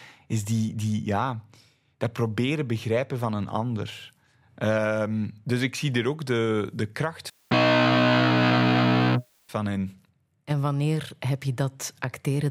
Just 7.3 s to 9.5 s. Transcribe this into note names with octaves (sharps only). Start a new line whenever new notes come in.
B2 D#4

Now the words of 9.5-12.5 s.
van in. En wanneer heb je dat acteren